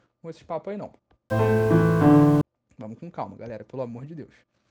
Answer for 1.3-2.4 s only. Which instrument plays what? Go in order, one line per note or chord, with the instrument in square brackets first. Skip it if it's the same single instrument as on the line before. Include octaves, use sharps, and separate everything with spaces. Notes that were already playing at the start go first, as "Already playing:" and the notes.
Already playing: [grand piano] A2 C5
A3
E3
D3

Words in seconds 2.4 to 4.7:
Vamos com calma, galera, pelo amor de Deus.